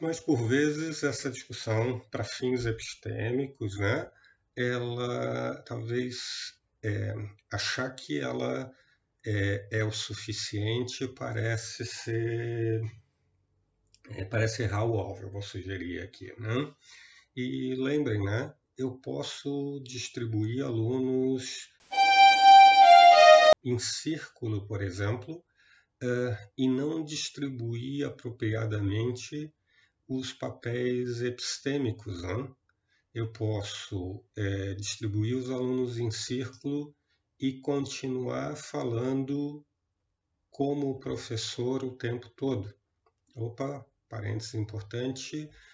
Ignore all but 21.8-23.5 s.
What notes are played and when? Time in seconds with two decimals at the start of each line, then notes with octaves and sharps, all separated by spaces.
21.95 G5
22.86 F5
23.16 D#5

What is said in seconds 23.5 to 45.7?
em círculo, por exemplo, uh, e não distribuir apropriadamente os papéis epistêmicos. Né? Eu posso é, distribuir os alunos em círculo e continuar falando como professor o tempo todo. Opa, parênteses importante,